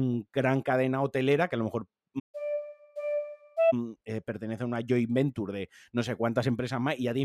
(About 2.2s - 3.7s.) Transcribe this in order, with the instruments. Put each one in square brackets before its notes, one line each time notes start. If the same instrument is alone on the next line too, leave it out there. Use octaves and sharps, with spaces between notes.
[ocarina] D5
D5
E5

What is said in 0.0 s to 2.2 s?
gran cadena hotelera que a lo mejor